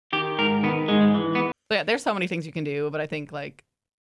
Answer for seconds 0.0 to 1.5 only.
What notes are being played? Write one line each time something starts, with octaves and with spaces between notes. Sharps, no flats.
D#3 G4
G#2 A#4
D#3 B3
G#2 G#3
E3
B3